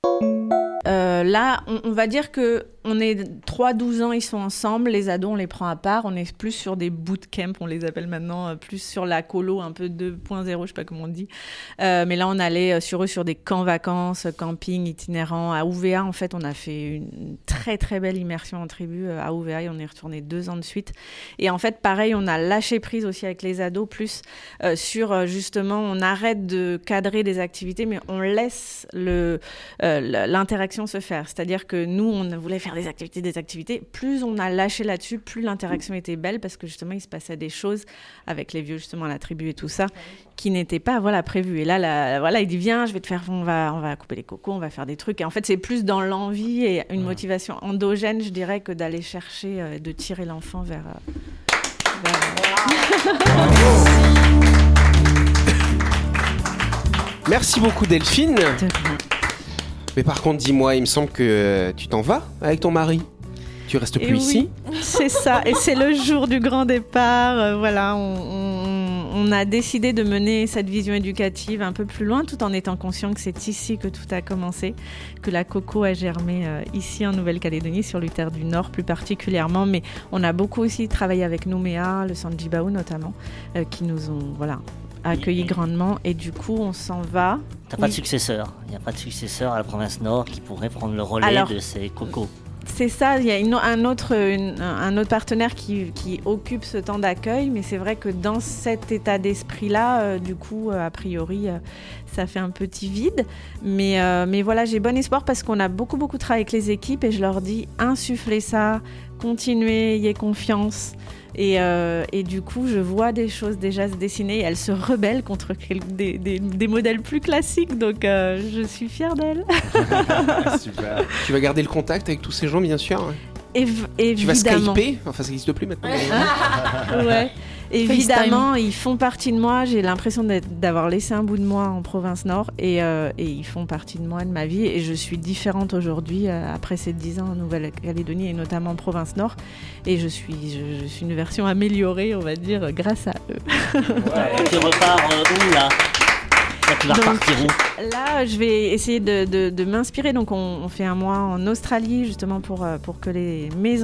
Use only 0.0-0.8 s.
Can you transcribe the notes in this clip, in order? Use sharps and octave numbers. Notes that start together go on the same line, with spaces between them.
F4 B4 C#5
A3 C#5
F4 E5 F#5